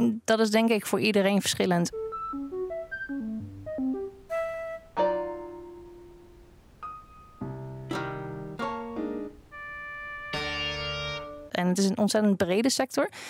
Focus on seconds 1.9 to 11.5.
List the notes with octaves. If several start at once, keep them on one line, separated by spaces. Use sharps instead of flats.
A4
E6
C#4
F#4
E5
G6
C#4
A3
G2
D#5
C4
G4
E5
F#3 D#4 F4 D5
D#6
C2
D#3 G3 E4
A#3 C#5 A5 C#6 F6
G#3 D4 D#4
D5
D2 D3 A#4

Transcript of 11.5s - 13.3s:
En het is een ontzettend brede sector